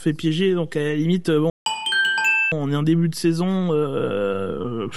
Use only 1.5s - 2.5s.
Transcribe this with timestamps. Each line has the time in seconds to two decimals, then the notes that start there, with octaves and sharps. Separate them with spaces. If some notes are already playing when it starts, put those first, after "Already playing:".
1.66 A5 F#7
1.86 G7
1.92 G6
2.05 F#7
2.18 A5
2.24 E7